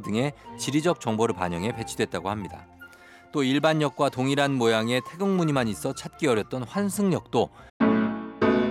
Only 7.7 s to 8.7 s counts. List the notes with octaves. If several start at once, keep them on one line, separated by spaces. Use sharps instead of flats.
B1 A2 A3 C#4
C#2 B2 A3